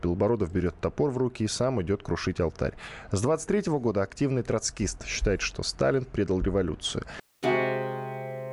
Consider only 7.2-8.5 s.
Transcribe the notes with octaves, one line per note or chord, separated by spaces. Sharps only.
C3 G#3 F#4 A#5